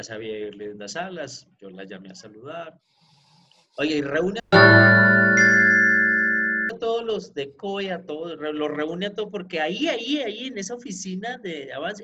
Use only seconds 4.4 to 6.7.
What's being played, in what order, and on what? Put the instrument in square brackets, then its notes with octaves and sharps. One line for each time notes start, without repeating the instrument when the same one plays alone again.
[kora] A2 G3 [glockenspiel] F6 F#6 A6
[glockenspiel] G#6 A6 C7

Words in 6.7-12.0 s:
a todos los de COE, a todos, los reúne a todos, porque ahí, ahí, ahí, en esa oficina de avance,